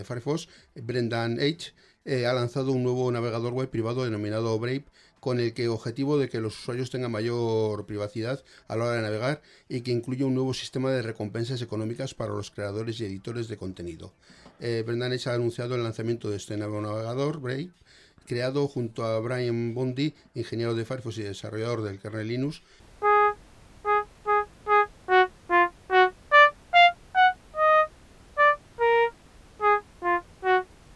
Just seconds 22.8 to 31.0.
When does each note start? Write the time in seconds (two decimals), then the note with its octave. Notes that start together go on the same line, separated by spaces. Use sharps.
23.03 G#4
23.86 G#4
24.27 G#4
24.69 G#4
25.10 F#4
25.51 F4
25.91 F#4
26.33 D5
26.74 F5
27.15 F#5
27.57 D#5
28.38 D5
28.80 A#4
29.62 G#4
30.03 F4
30.45 F#4